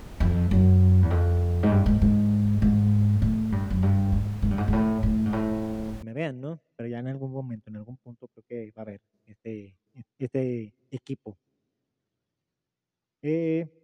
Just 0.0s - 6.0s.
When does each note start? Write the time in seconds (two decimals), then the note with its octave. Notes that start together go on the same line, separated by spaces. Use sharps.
0.20 F2
0.51 F#2
1.02 E2
1.11 F2
1.63 G#2
1.72 G2
1.86 G#2
2.02 G#2
2.62 G#2
3.22 A2
3.52 G2
3.70 F#2
3.83 G2
4.12 G#2
4.42 G#2
4.51 G2
4.58 G#2
4.68 G#2
4.73 A2
5.03 A2
5.25 G#2
5.33 A2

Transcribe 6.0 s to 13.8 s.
me vean, ¿no? Pero ya en algún momento, en algún punto creo que va a haber este, este equipo. Eh,